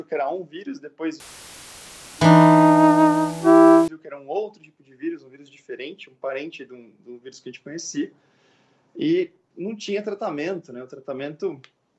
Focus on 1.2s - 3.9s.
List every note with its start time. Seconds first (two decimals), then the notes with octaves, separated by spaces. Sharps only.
2.21 E3 D4 D#4
3.43 E4 G4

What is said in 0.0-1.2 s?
que era um vírus, depois